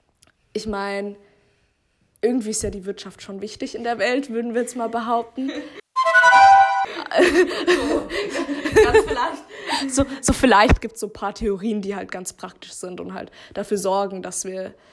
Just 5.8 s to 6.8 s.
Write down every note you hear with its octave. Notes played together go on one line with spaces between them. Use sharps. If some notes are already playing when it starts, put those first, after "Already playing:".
C6
E5
F#6
B5
G5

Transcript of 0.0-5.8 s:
ich meine, irgendwie ist ja die Wirtschaft schon wichtig in der Welt, würden wir jetzt mal behaupten.